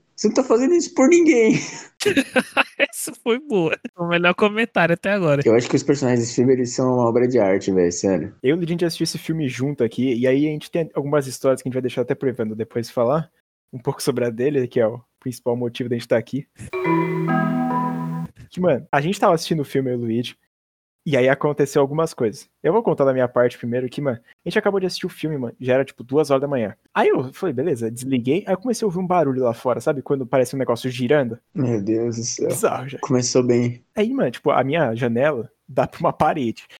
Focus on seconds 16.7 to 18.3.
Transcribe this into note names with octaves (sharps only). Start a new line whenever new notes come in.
F#4
E3 E4
G#3 B3
E3